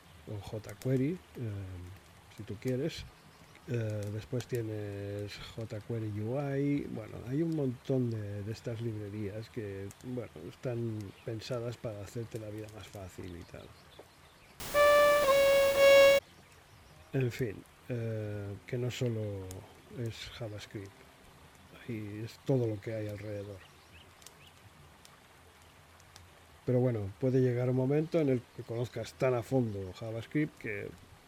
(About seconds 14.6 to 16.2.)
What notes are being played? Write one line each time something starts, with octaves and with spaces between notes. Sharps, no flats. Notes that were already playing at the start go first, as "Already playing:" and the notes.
D5
C#5
C#5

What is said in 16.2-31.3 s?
En fin, eh, que no solo es JavaScript, y es todo lo que hay alrededor. Pero bueno, puede llegar un momento en el que conozcas tan a fondo JavaScript que